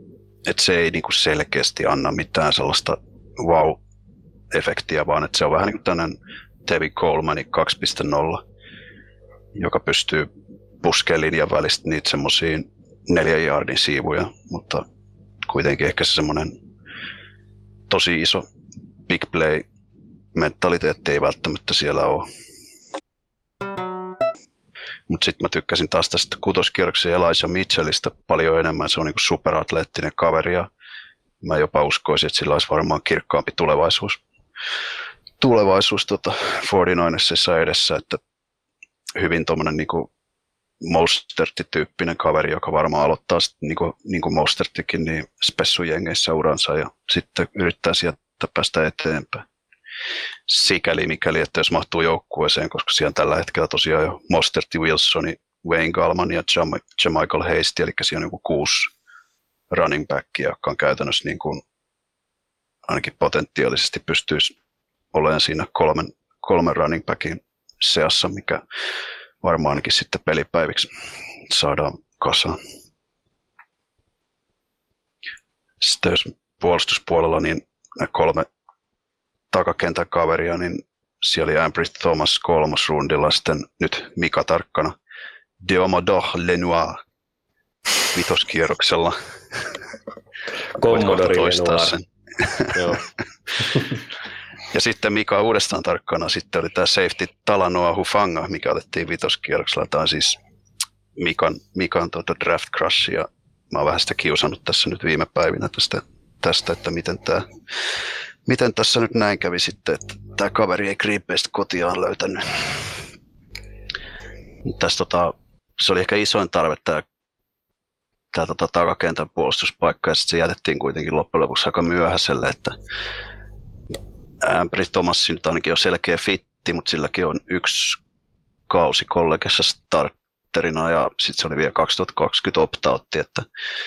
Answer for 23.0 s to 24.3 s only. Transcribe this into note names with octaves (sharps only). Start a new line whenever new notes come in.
G3
F#3
E5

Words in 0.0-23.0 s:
että se ei niin kuin selkeästi anna mitään sellaista wow efektiä, vaan että se on vähän niin kuin Tevi Coleman 2.0, joka pystyy puskemaan linjan välistä niitä semmoisia neljän jaardin siivuja, mutta kuitenkin ehkä se semmoinen tosi iso big play mentaliteetti ei välttämättä siellä ole.